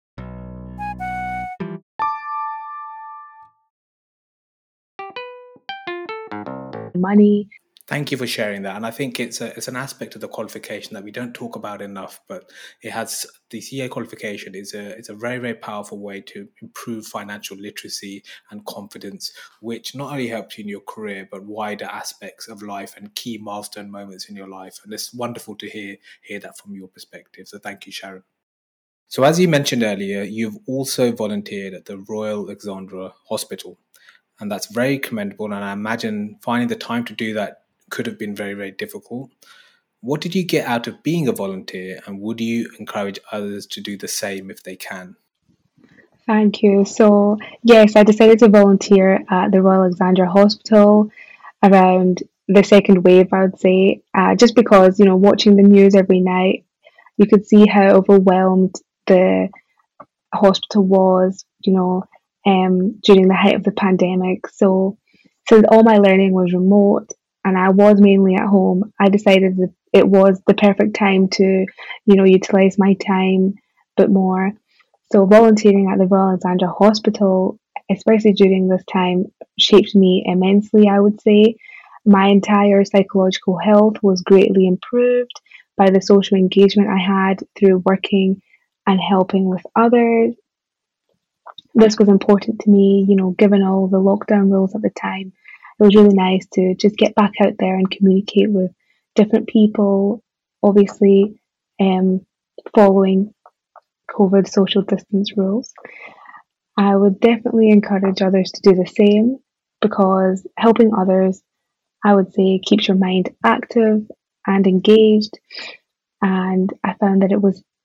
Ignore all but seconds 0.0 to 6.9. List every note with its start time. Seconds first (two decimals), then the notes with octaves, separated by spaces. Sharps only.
0.18 B1
0.78 G#5
0.99 F#5
1.60 E3 F3 G3
1.99 A5 D6
4.99 G4
5.16 B4
5.69 G5
5.87 F4
6.09 A4
6.31 G#2
6.46 C2
6.73 A1